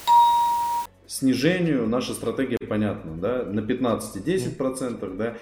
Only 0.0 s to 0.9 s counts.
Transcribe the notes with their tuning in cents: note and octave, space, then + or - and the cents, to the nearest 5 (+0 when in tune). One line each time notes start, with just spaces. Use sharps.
A#5 +25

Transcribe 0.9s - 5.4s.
снижению наша стратегия понятна, да, на 15-10%, да.